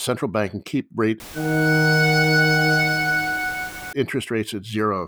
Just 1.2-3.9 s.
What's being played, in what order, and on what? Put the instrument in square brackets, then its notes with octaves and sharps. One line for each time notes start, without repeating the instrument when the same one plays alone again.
[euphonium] D#3 [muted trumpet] F#5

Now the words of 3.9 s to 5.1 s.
interest rates at zero